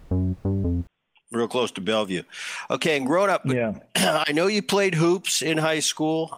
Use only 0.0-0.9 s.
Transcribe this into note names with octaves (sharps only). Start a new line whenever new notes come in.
F#2
G2
F2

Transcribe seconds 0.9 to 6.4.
Real close to Bellevue. Okay, and growing up, yeah. I know you played hoops in high school.